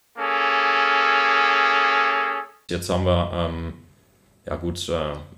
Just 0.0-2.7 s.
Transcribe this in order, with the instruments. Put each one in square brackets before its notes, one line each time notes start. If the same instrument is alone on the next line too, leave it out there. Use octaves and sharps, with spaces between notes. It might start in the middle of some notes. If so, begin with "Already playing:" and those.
[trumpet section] A#3 C#4 G#4 A4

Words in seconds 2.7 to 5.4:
Jetzt haben wir, ähm, ja gut, äh,